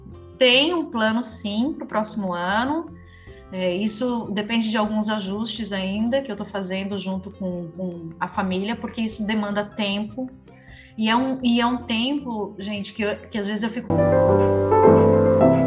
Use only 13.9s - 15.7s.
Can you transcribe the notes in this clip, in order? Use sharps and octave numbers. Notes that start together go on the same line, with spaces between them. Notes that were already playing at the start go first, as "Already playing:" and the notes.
Already playing: G1 G2 E3 G5
D5
C5
G2 G3 D4
A4
G2 E3 A3 C4 C5
C5
C5
C5
C3 E3 E5